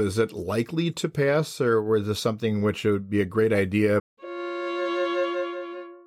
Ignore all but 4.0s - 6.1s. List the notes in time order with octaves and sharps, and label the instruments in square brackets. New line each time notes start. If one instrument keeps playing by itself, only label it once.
[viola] F4 C#5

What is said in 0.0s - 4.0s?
Is it likely to pass, or was this something which would be a great idea